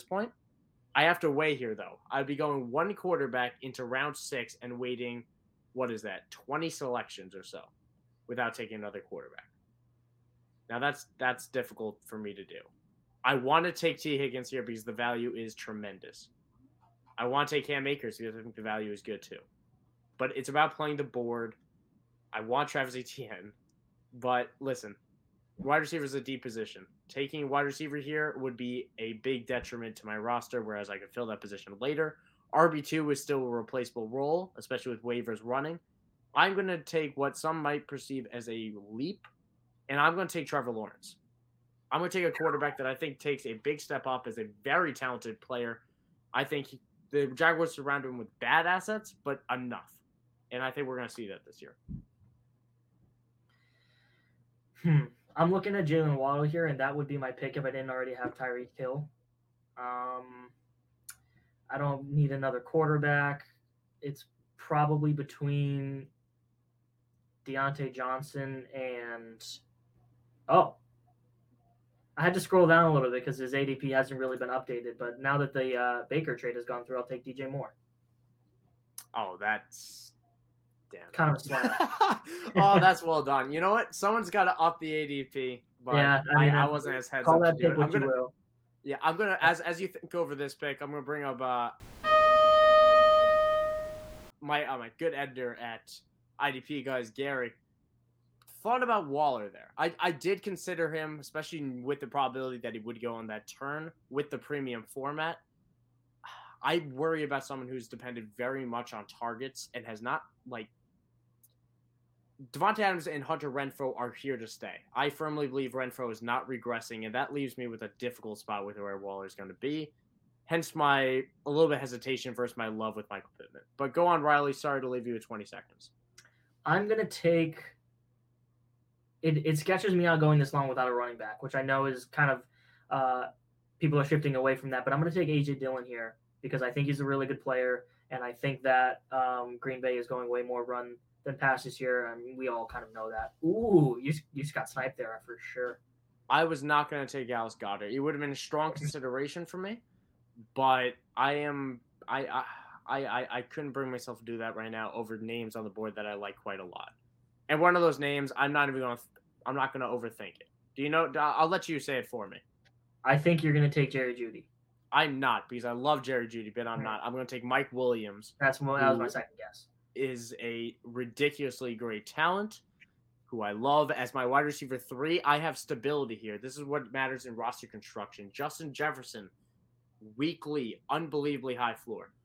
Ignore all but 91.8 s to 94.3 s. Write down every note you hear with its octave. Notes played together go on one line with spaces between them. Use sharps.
D#5